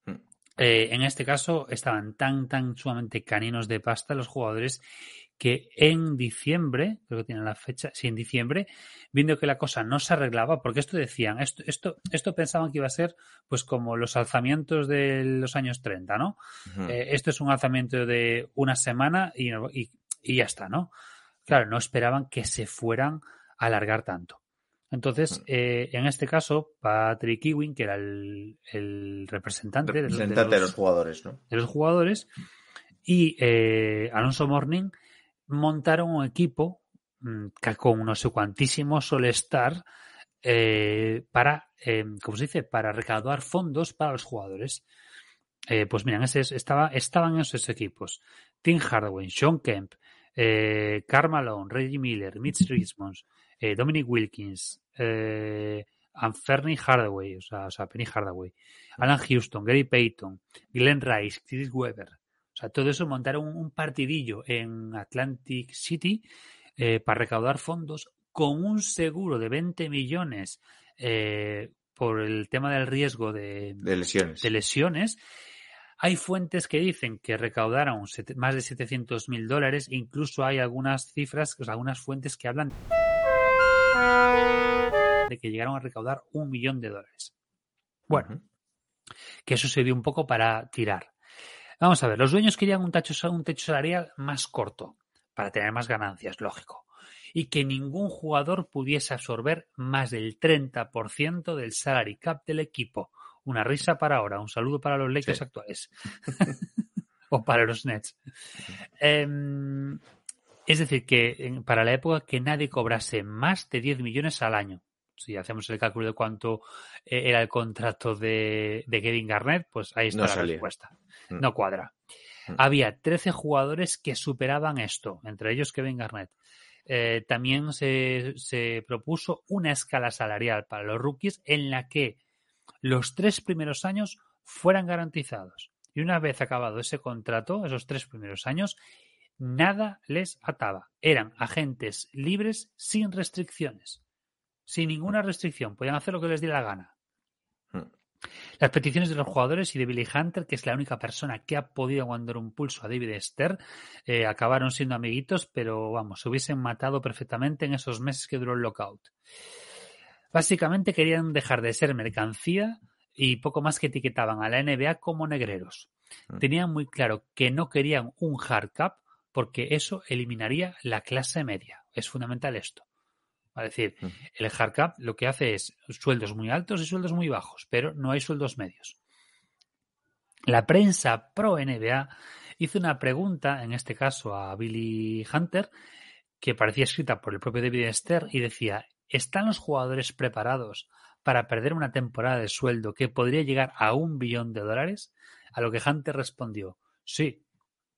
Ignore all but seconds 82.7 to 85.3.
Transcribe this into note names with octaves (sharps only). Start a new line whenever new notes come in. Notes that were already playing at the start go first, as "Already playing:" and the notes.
E5
C5
F6
B3
A#4
G#4 D5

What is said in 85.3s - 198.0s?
de que llegaron a recaudar un millón de dólares. Bueno, que eso se dio un poco para tirar. Vamos a ver, los dueños querían un techo, un techo salarial más corto para tener más ganancias, lógico. Y que ningún jugador pudiese absorber más del 30% del salary cap del equipo. Una risa para ahora, un saludo para los Lakers actuales. o para los Nets. Em, es decir, que para la época que nadie cobrase más de 10 millones al año. Si hacemos el cálculo de cuánto eh, era el contrato de, Kevin Garnett, pues ahí está la respuesta. Mm. No cuadra. Mm. Había 13 jugadores que superaban esto, entre ellos Kevin Garnett. Eh, también se, se, propuso una escala salarial para los rookies en la que los tres primeros años fueran garantizados. Y una vez acabado ese contrato, esos tres primeros años, nada les ataba. Eran agentes libres sin restricciones. Sin ninguna restricción. Podían hacer lo que les diera la gana. Las peticiones de los jugadores y de Billy Hunter, que es la única persona que ha podido aguantar un pulso a David Esther, eh, acabaron siendo amiguitos, pero vamos, se hubiesen matado perfectamente en esos meses que duró el lockout. Básicamente querían dejar de ser mercancía y poco más que etiquetaban a la NBA como negreros. Mm. Tenían muy claro que no querían un hard cap porque eso eliminaría la clase media. Es fundamental esto. Es decir, Mm. el hard cap lo que hace es sueldos muy altos y sueldos muy bajos, pero no hay sueldos medios. La prensa pro NBA hizo una pregunta, en este caso a Billy Hunter, que parecía escrita por el propio David Stern y decía, ¿están los jugadores preparados para perder una temporada de sueldo que podría llegar a un billón de dólares? A lo que Hunter respondió, sí.